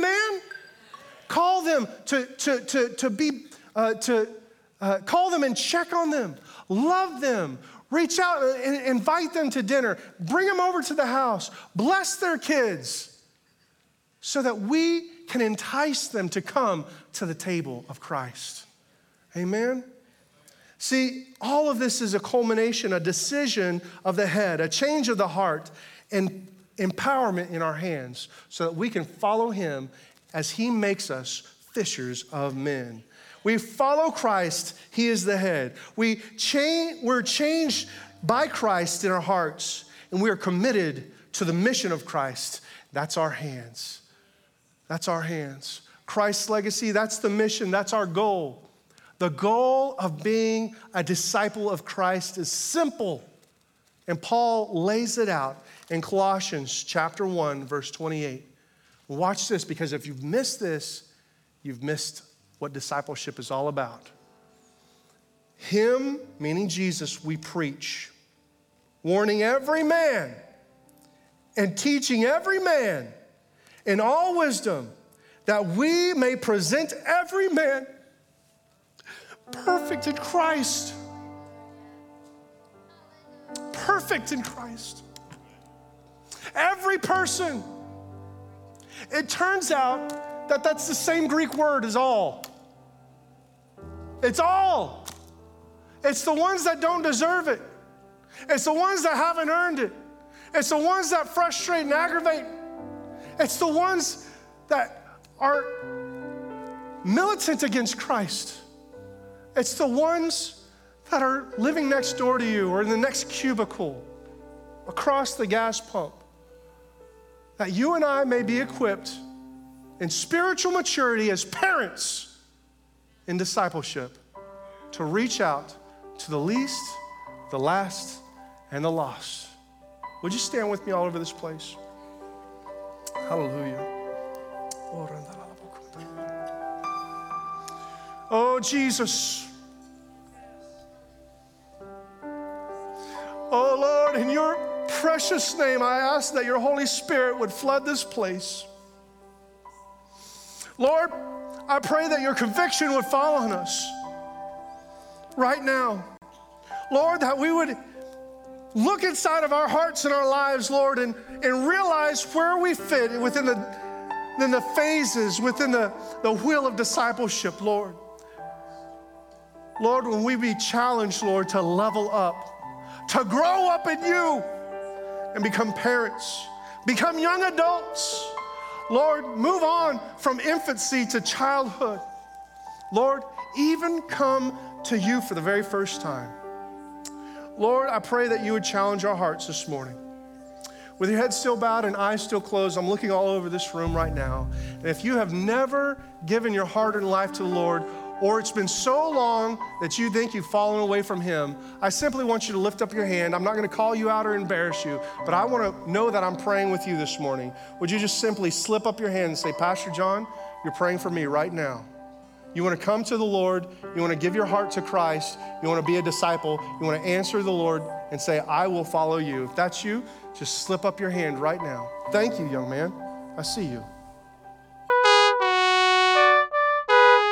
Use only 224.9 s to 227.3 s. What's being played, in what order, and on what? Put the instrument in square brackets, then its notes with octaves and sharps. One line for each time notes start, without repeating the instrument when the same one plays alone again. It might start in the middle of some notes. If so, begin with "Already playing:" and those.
Already playing: [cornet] B4
[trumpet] G#4
F#4
[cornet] D5
D5
[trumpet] G#4 [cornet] B4